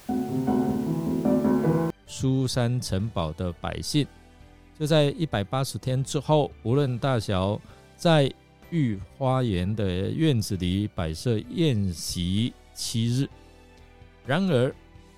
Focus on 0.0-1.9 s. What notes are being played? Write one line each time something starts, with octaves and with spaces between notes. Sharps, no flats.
D2 F#5
C3
D2 F#5
D2
E3
D2
D2 D5
D2
E3 B4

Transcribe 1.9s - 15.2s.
苏山城堡的百姓，就在一百八十天之后，无论大小，在御花园的院子里摆设宴席七日。然而，